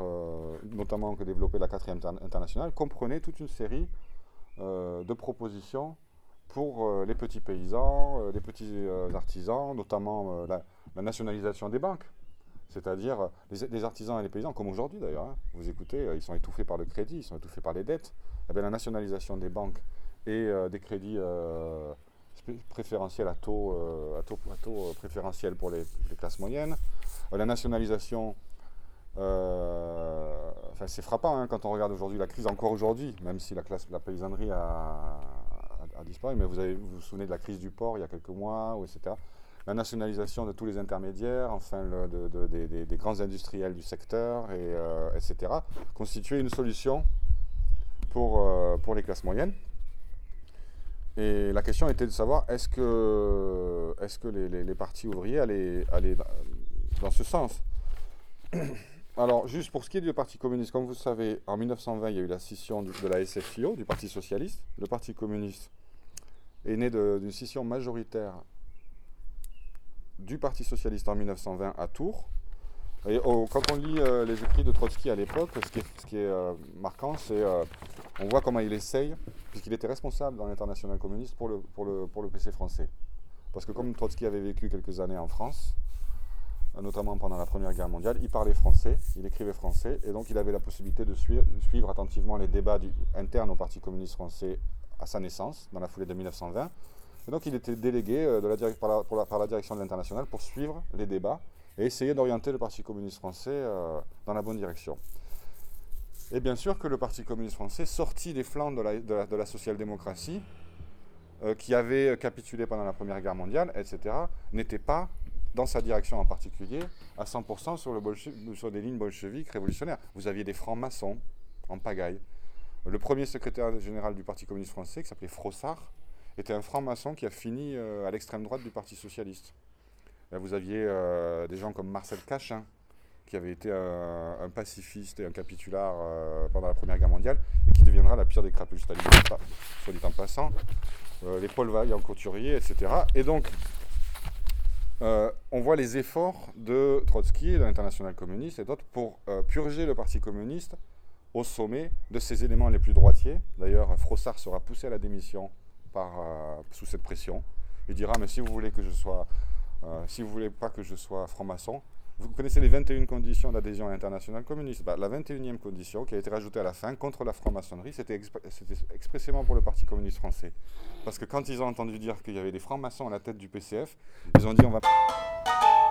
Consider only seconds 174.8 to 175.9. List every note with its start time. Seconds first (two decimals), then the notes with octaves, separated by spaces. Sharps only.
174.83 C5 F5 A5 D6
175.09 E5 B5
175.46 F#5 A#5 D#6
175.61 A4 D#5 G#5 D6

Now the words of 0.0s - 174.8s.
euh, notamment que développait la 4 internationale, comprenait toute une série euh, de propositions pour les petits paysans, les petits artisans, notamment la, nationalisation des banques. C'est-à-dire les, artisans et les paysans, comme aujourd'hui d'ailleurs, hein. vous écoutez, ils sont étouffés par le crédit, ils sont étouffés par les dettes. Eh la nationalisation des banques et des crédits préférentiels à taux, à préférentiels pour les, classes moyennes, la nationalisation euh, c'est frappant hein, quand on regarde aujourd'hui la crise, encore aujourd'hui, même si la, classe, la paysannerie a, disparu, mais vous, vous souvenez de la crise du port il y a quelques mois, etc. La nationalisation de tous les intermédiaires, enfin de, des, grands industriels du secteur, et, euh, etc., constituait une solution pour, euh, pour les classes moyennes. Et la question était de savoir est-ce que, est que les, partis ouvriers allaient, allaient dans ce sens? Alors, juste pour ce qui est du Parti communiste, comme vous savez, en 1920, il y a eu la scission de la SFIO, du Parti socialiste. Le Parti communiste est né d'une scission majoritaire du Parti socialiste en 1920 à Tours. Et quand on lit euh, les écrits de Trotsky à l'époque, ce qui est, euh, marquant, c'est euh, on voit comment il essaye, puisqu'il était responsable dans l'international communiste pour le, PC français. Parce que comme Trotsky avait vécu quelques années en France, notamment pendant la Première Guerre mondiale. Il parlait français, il écrivait français, et donc il avait la possibilité de suivre, attentivement les débats internes au Parti communiste français à sa naissance, dans la foulée de 1920. Et donc il était délégué euh, de la, par, la, direction de l'international pour suivre les débats et essayer d'orienter le Parti communiste français euh, dans la bonne direction. Et bien sûr que le Parti communiste français, sorti des flancs de la, social-démocratie, euh, qui avait capitulé pendant la Première Guerre mondiale, etc., n'était pas dans sa direction en particulier, à 100% sur, sur des lignes bolcheviques révolutionnaires. Vous aviez des francs-maçons en pagaille. Le premier secrétaire général du Parti communiste français, qui s'appelait Frossard, était un franc-maçon qui a fini euh, à l'extrême droite du Parti socialiste. Là, vous aviez euh, des gens comme Marcel Cachin, qui avait été un, pacifiste et un capitulard euh, pendant la Première Guerre mondiale, et qui deviendra la pire des crapules stalinistes, soit dit en passant. les Paul Vaille en couturier, etc. Et donc, on voit les efforts de Trotsky, de l'international communiste et d'autres pour purger le Parti communiste au sommet de ses éléments les plus droitiers. D'ailleurs, Frossard sera poussé à la démission par, euh, sous cette pression. Il dira, mais si vous voulez que je sois, si vous voulez pas que je sois franc-maçon, vous connaissez les 21 conditions d'adhésion à l'international communiste. Bah, la 21e condition qui a été rajoutée à la fin contre la franc-maçonnerie, c'était expressément pour le Parti communiste français. Parce que quand ils ont entendu dire qu'il y avait des francs-maçons à la tête du PCF, ils ont dit on va